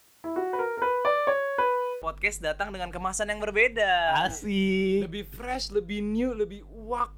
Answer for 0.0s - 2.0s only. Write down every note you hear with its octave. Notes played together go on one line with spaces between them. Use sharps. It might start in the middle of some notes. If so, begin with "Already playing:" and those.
E4
F#4
B4
A#4
A#4
B4
D5
C#5
B4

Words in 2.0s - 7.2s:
Podcast datang dengan kemasan yang berbeda. Asik. Lebih fresh, lebih new, lebih wak